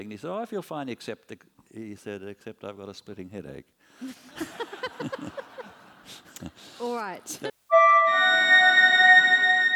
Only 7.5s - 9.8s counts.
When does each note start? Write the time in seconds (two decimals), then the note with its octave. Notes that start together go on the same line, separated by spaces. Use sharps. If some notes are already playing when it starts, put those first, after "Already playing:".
7.72 E5 D6
8.14 F#5 A#6